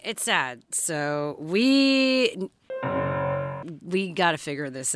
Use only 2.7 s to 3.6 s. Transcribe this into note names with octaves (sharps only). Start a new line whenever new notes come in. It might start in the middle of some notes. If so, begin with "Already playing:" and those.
Already playing: C5
F#1